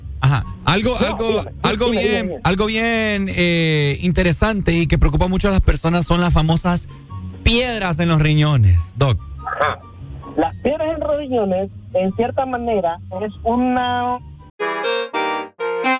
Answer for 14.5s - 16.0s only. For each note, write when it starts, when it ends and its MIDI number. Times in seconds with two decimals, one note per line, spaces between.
14.60 14.80 52
14.60 14.80 55
14.60 14.80 68
14.83 15.03 58
14.83 15.03 61
14.83 15.03 70
14.83 15.03 72
15.13 15.41 43
15.13 15.41 58
15.13 15.41 63
15.13 15.41 67
15.59 15.81 53
15.59 15.81 70
15.84 15.93 60